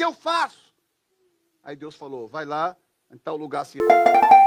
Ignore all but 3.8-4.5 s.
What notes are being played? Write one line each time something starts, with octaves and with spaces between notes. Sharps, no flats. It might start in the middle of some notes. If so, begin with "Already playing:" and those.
Already playing: F4 A4
F5
F5
G5
A5
G5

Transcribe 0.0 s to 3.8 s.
eu faço? Aí Deus falou: vai lá, em tal lugar assim,